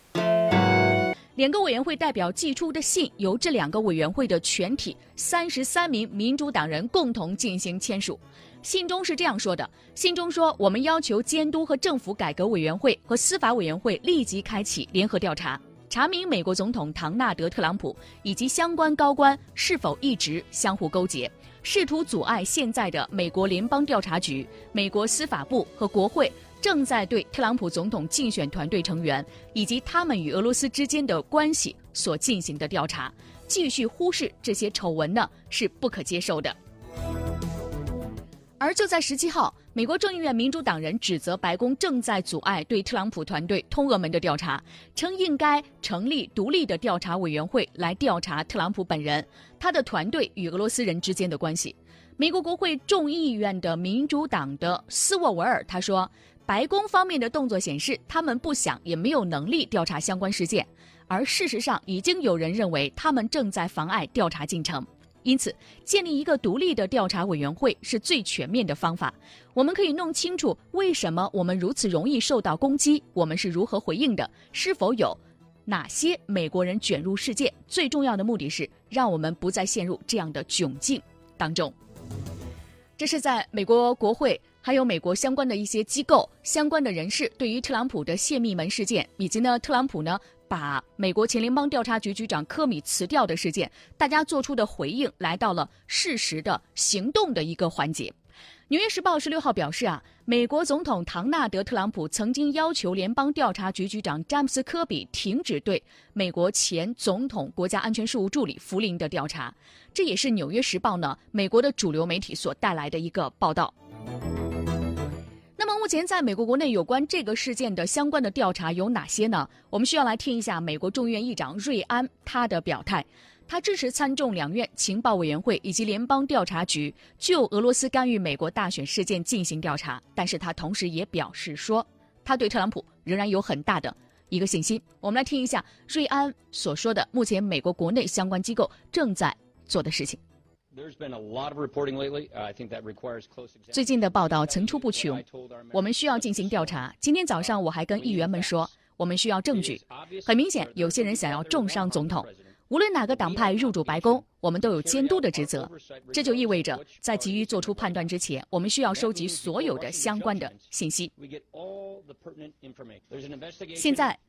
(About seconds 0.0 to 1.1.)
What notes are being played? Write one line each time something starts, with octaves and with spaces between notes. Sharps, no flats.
F3 A3
G#2 C3 F#3 A#3 E4 F#4 B4 F#5